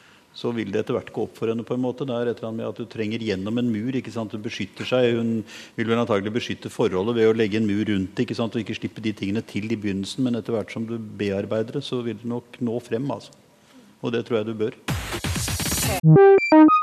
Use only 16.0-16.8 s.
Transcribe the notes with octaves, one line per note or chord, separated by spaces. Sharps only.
D#3
G4
D7
D#4
D#6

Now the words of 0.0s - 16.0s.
så vil det etter hvert gå opp for henne. på en måte. Det er et eller annet med at Du trenger gjennom en mur. ikke sant? Hun beskytter seg. Hun vil vel antagelig beskytte forholdet ved å legge en mur rundt ikke sant? og ikke slippe de tingene til i begynnelsen. Men etter hvert som du bearbeider det, så vil det nok nå frem. altså. Og det tror jeg du bør.